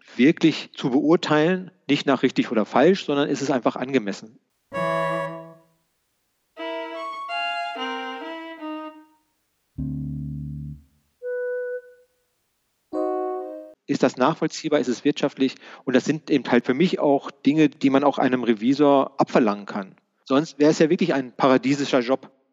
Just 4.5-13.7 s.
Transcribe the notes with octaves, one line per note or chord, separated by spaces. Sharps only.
E3 C#5
E4 A#4
C#6
F5 G#5
C4 A#4
E4
D#4
D2 C4
B4
D#4 F#4 C5 D#5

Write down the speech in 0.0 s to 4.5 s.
wirklich zu beurteilen, nicht nach richtig oder falsch, sondern ist es einfach angemessen.